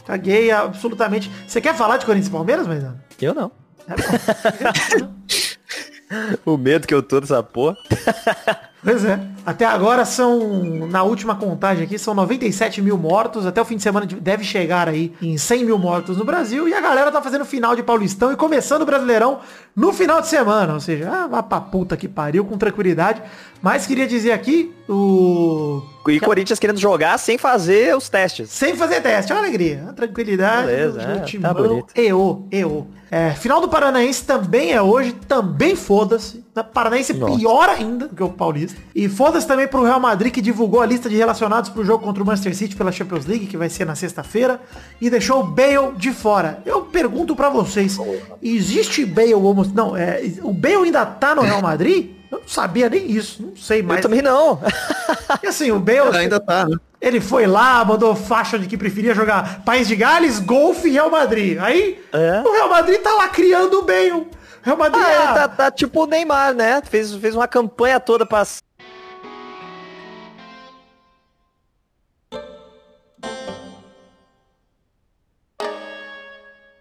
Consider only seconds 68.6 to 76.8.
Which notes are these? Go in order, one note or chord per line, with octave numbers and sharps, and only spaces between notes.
A3 B3 F#4
B3 D#4 E4 G#4 G#5
F3 G4 C#5 G#5 A#6 E7
A3 A#6
C4 C5 F5
A4 C5 D5
A3 C4 F#4 A4
G2 D4
G#3 D#4 C#5 D5